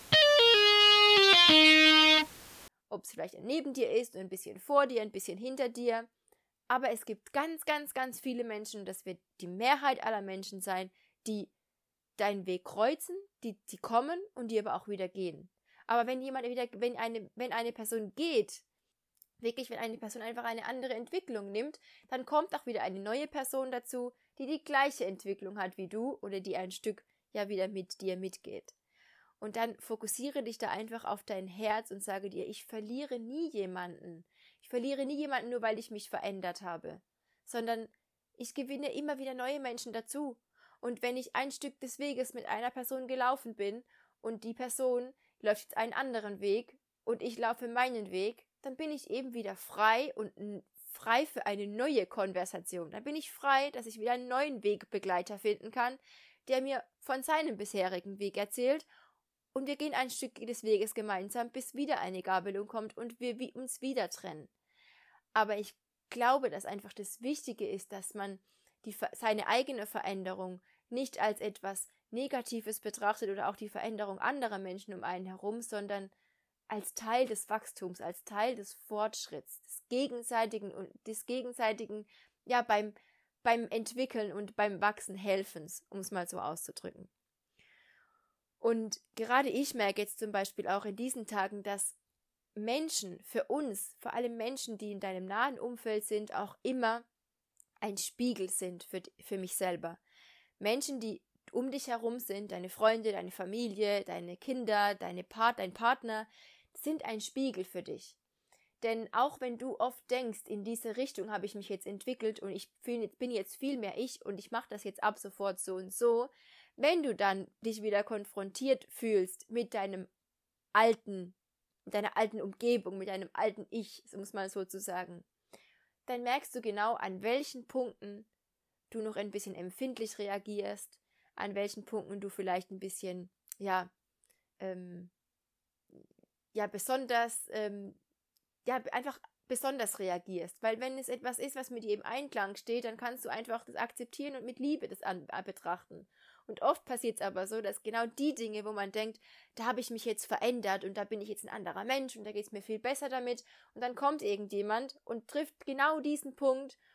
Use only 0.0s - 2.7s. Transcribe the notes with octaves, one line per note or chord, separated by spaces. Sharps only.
D#5
D5
A#4
G#4
G4
F4
D#4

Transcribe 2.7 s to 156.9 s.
Ob es vielleicht neben dir ist, ein bisschen vor dir, ein bisschen hinter dir. Aber es gibt ganz, ganz, ganz viele Menschen, das wird die Mehrheit aller Menschen sein, die deinen Weg kreuzen, die, die kommen und die aber auch wieder gehen. Aber wenn jemand wieder, wenn eine, wenn eine Person geht, wirklich, wenn eine Person einfach eine andere Entwicklung nimmt, dann kommt auch wieder eine neue Person dazu, die die gleiche Entwicklung hat wie du oder die ein Stück ja wieder mit dir mitgeht. Und dann fokussiere dich da einfach auf dein Herz und sage dir, ich verliere nie jemanden. Ich verliere nie jemanden nur, weil ich mich verändert habe, sondern ich gewinne immer wieder neue Menschen dazu. Und wenn ich ein Stück des Weges mit einer Person gelaufen bin und die Person läuft jetzt einen anderen Weg und ich laufe meinen Weg, dann bin ich eben wieder frei und frei für eine neue Konversation. Dann bin ich frei, dass ich wieder einen neuen Wegbegleiter finden kann, der mir von seinem bisherigen Weg erzählt, und wir gehen ein Stück des Weges gemeinsam, bis wieder eine Gabelung kommt und wir uns wieder trennen. Aber ich glaube, dass einfach das Wichtige ist, dass man die, seine eigene Veränderung nicht als etwas Negatives betrachtet oder auch die Veränderung anderer Menschen um einen herum, sondern als Teil des Wachstums, als Teil des Fortschritts, des gegenseitigen und des gegenseitigen, ja, beim, beim Entwickeln und beim Wachsen helfens, um es mal so auszudrücken. Und gerade ich merke jetzt zum Beispiel auch in diesen Tagen, dass Menschen für uns, vor allem Menschen, die in deinem nahen Umfeld sind, auch immer ein Spiegel sind für, für mich selber. Menschen, die um dich herum sind, deine Freunde, deine Familie, deine Kinder, deine Part, dein Partner, sind ein Spiegel für dich. Denn auch wenn du oft denkst, in diese Richtung habe ich mich jetzt entwickelt und ich bin jetzt viel mehr ich und ich mache das jetzt ab sofort so und so, wenn du dann dich wieder konfrontiert fühlst mit deinem alten, deiner alten Umgebung, mit deinem alten Ich, um es mal so zu sagen, dann merkst du genau, an welchen Punkten du noch ein bisschen empfindlich reagierst, an welchen Punkten du vielleicht ein bisschen, ja, ähm, ja, besonders ähm, ja, einfach besonders reagierst. Weil wenn es etwas ist, was mit dir im Einklang steht, dann kannst du einfach das akzeptieren und mit Liebe das an, äh, betrachten. Und oft passiert es aber so, dass genau die Dinge, wo man denkt, da habe ich mich jetzt verändert und da bin ich jetzt ein anderer Mensch und da geht es mir viel besser damit, und dann kommt irgendjemand und trifft genau diesen Punkt